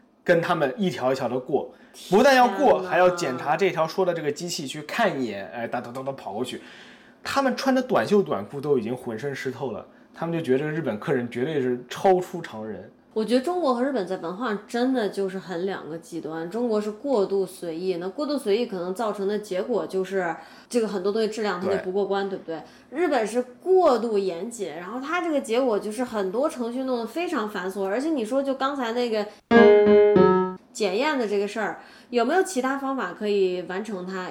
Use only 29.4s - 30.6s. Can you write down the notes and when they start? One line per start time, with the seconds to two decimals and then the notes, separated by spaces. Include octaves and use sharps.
29.51 A#3
29.56 G#3
29.86 G#3
30.16 F#3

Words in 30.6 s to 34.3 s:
检验的这个事儿，有没有其他方法可以完成它？